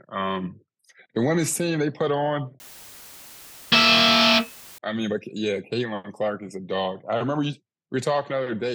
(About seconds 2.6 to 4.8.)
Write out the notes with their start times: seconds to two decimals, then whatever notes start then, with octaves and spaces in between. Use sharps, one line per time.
3.73 A#3 E5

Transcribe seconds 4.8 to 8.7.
I mean, but yeah, Caitlin Clark is a dog. I remember you we were talking the other day.